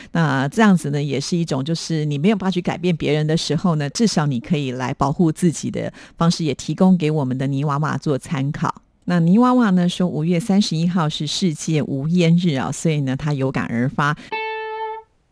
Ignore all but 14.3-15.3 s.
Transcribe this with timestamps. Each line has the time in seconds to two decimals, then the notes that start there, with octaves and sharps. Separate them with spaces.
14.32 A4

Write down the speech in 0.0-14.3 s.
那这样子呢，也是一种就是你没有办法去改变别人的时候呢，至少你可以来保护自己的方式，也提供给我们的泥娃娃做参考。那泥娃娃呢说五月三十一号是世界无烟日啊，所以呢他有感而发。